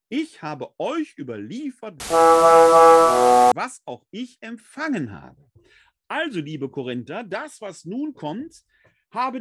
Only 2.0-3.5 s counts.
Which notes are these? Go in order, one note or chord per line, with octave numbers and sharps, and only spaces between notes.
E3
E3
E3
B2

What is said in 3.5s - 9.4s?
was auch ich empfangen habe. Also, liebe Korinther, das, was nun kommt, habe